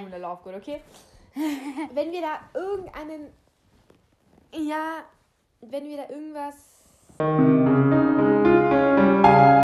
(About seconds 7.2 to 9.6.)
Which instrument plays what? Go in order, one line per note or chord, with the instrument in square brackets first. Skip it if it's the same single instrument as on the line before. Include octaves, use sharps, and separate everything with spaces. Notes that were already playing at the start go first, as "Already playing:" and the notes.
Already playing: [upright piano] D#3
C3
C#3
D#4
G#3
F4
C#4
G3
C#3 F5 G#5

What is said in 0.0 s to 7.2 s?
Luna Lovegood, okay? wenn wir da irgendeinen. Ja, wenn wir da irgendwas